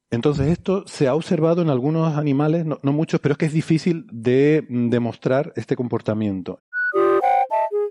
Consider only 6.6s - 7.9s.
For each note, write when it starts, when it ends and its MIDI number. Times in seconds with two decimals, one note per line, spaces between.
6.73 6.93 90
6.94 7.20 65
6.94 7.20 67
6.94 7.20 74
6.94 7.20 87
7.21 7.43 72
7.21 7.43 73
7.21 7.43 78
7.21 7.43 79
7.50 7.65 75
7.50 7.65 76
7.50 7.65 81
7.71 7.83 68